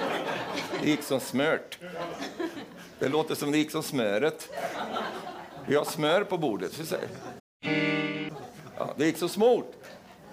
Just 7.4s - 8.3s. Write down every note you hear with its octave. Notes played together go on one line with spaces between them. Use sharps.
D#3 G3 D4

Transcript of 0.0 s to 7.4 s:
Det gick som smört. Det låter som det gick som smöret. Vi har smör på bordet.